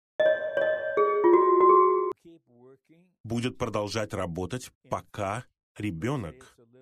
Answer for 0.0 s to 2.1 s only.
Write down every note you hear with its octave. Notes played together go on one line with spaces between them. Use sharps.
D#5
C#5
C#5
D#5
G#4
F4
F#4
F#4
G#4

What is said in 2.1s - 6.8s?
будет продолжать работать, пока ребенок,